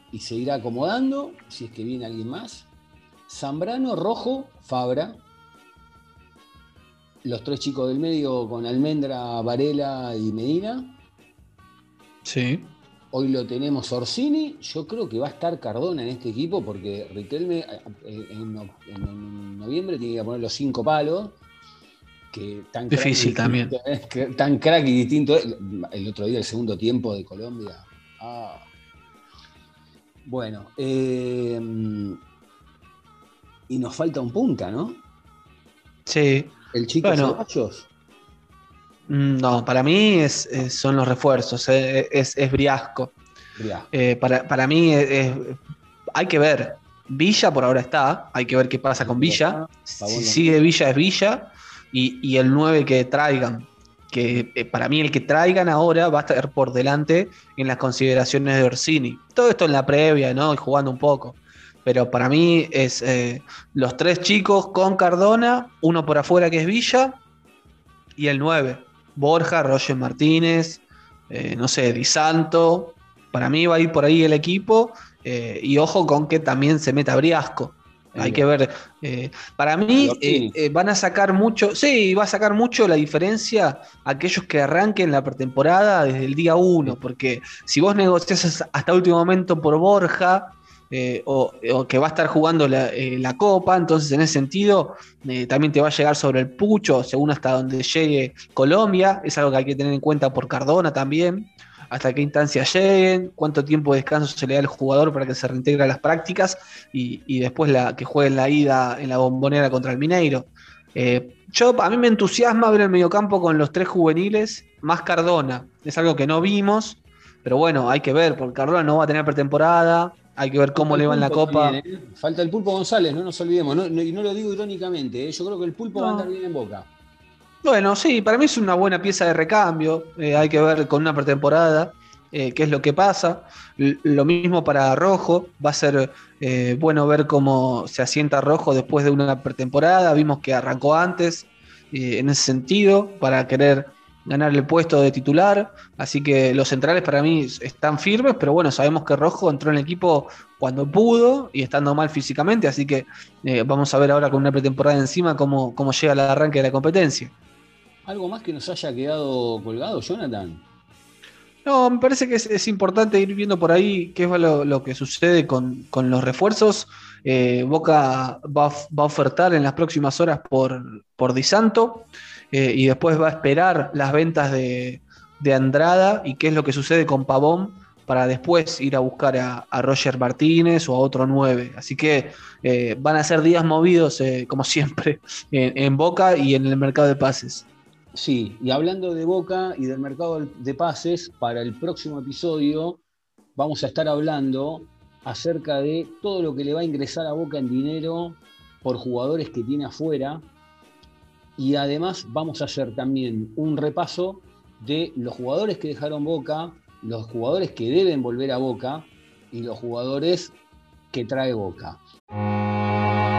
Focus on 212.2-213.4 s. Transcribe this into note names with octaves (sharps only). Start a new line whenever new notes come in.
G#2 G#3 F#4